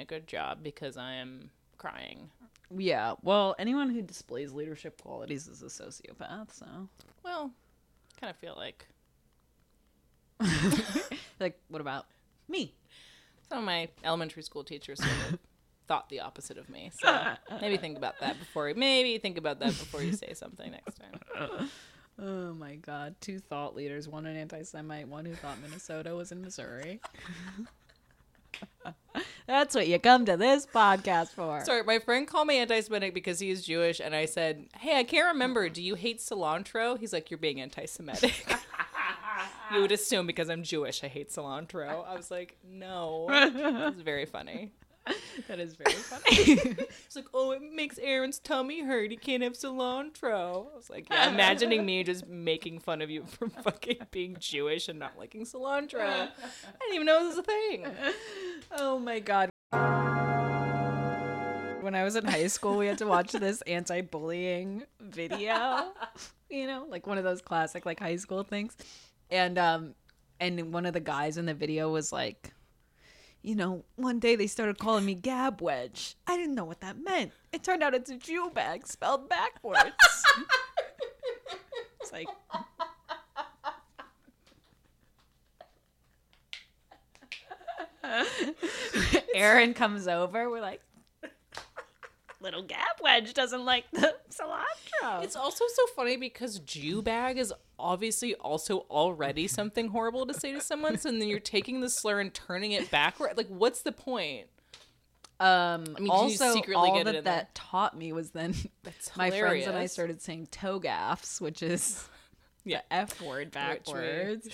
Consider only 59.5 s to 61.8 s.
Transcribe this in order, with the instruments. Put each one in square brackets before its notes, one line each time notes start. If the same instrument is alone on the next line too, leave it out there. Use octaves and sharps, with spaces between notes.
[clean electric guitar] C#2 [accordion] G2 F5 G#5 [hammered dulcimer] B2 G#3 A#3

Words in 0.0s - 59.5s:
good job because I am crying. Yeah. Well, anyone who displays leadership qualities is a sociopath. So, Well, kind of feel like like, what about me? Some of my elementary school teachers sort of thought the opposite of me. So maybe think about that before maybe think about that before you say something next time. Oh my God! Two thought leaders: one an anti-Semite, one who thought Minnesota was in Missouri. That's what you come to this podcast for. Sorry, my friend called me anti-Semitic because he is Jewish, and I said, "Hey, I can't remember. Do you hate cilantro?" He's like, "You're being anti-Semitic." You would assume because I'm Jewish, I hate cilantro. I was like, "No." It's very funny. that is very funny. It's like, "Oh, it makes Aaron's tummy hurt. He can't have cilantro." I was like, "Yeah." Imagining me just making fun of you for fucking being Jewish and not liking cilantro. I didn't even know it was a thing. oh my God!